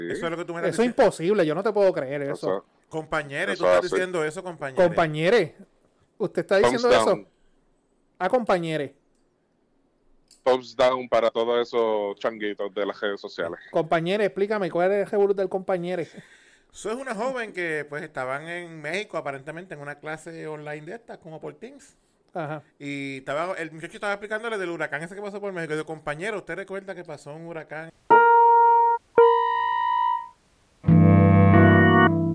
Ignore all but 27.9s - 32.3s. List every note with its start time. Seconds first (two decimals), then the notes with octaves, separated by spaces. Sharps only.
28.10 A#4
29.18 A#4 A#5 B5
30.88 G2 E3 A3 D4
31.54 A#3 E4 F#4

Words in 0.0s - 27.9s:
eso es lo que tú me estás Eso es diciendo. imposible, yo no te puedo creer eso. Eso- Compañeros, tú estás diciendo eso, compañeros. Compañere, usted está thumbs diciendo eso. down, A compañere. Thumbs down para todos esos changuitos de las redes sociales. Compañere, explícame cuál es el revolú del compañere. Eso es una joven que pues estaban en México aparentemente en una clase online de estas, como por Teams. Ajá. Y estaba, el muchacho estaba explicándole del huracán ese que pasó por México. Y dijo, compañero, ¿usted recuerda que pasó un huracán?